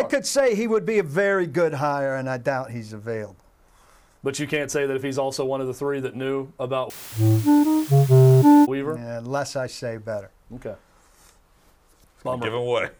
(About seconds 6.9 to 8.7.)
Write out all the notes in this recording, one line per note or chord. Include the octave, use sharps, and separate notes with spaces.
A2
D4
D#4
C#3
C3
D4